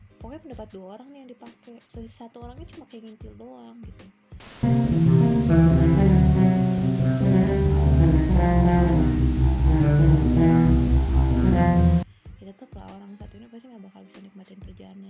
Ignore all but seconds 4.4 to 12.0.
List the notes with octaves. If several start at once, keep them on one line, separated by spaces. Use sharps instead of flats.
C3 A#3
D2
E3
C3
A#3
D2
D2 E3
C3 F3
E3
D2 G3
F#3
C3
C3 F#3
C3
C3
C3
C3 G3
F#3
D2 G3
D2
C3
E3
C2 D#3
C2 F#3
F3
C2
F3
C2
E3
B2 D#3
C2
C2
C2
D#3
C2 D3
C2 E3
D#3
B2
E3
B2
C2
C2
C2
B2
F#3
E2 F3
E2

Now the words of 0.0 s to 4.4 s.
Pokoknya pendapat dua orang nih yang dipakai. Satu orangnya cuma kayak ngintil doang gitu.